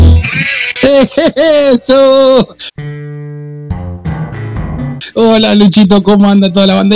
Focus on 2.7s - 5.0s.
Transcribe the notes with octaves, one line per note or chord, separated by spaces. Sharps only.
D3
F2
A#1 D#2 D#3 E3
A2 C#3
G1 D#2 F3
C#3 B3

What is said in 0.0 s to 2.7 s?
Eso.